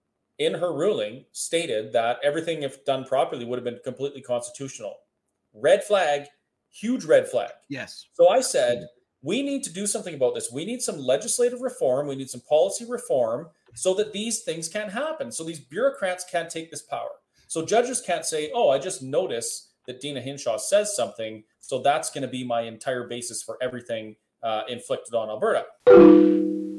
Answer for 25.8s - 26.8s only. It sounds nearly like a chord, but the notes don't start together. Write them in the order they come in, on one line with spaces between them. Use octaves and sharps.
B4 G4 F4 G3 D#4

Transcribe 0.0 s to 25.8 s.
in her ruling, stated that everything, if done properly, would have been completely constitutional. Red flag, huge red flag. Yes. So I said, we need to do something about this. We need some legislative reform. We need some policy reform so that these things can happen. So these bureaucrats can't take this power. So judges can't say, "Oh, I just notice that Deena Hinshaw says something, so that's going to be my entire basis for everything uh, inflicted on Alberta."